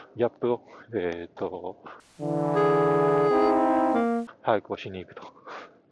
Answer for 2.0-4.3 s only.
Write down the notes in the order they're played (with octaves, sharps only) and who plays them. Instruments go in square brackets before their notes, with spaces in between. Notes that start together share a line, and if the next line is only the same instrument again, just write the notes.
[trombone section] D3 E3
[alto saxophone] G#4
[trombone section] C4 D#4 E4
[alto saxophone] A#3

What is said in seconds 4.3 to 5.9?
把握をしに行くと